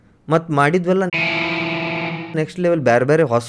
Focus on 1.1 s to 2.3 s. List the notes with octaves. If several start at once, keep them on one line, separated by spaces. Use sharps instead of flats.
E3 F3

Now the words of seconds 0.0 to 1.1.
ಮತ್ತು ಮಾಡಿದ್ವೆಲ್ಲ